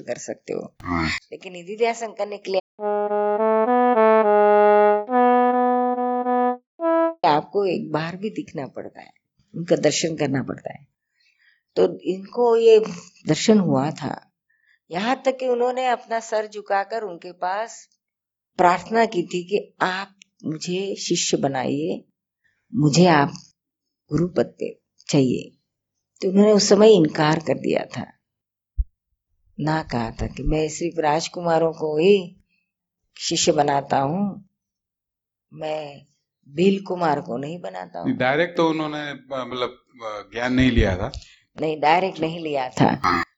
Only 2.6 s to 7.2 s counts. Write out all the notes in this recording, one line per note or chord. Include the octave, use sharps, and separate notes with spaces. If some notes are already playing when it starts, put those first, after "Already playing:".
G#3
G#3
A3
B3
A3
G#3
B3
B3
B3
B3
E4